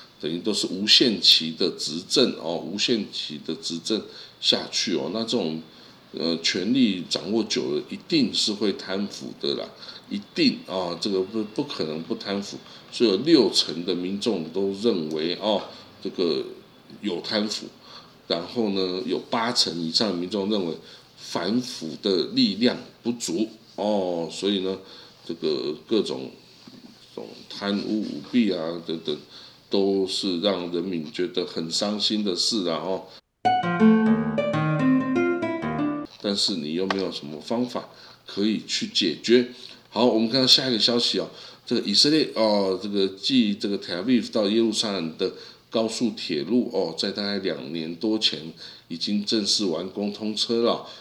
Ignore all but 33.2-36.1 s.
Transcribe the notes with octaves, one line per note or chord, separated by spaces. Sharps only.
F#5
F3
A3
D#2
D5
D#3
C4
C4
F4
E4
D#2
D4